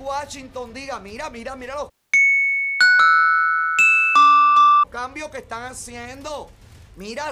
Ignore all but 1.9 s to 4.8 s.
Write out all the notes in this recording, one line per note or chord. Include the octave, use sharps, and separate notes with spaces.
C#7
F#6
E6
E7
D6
D6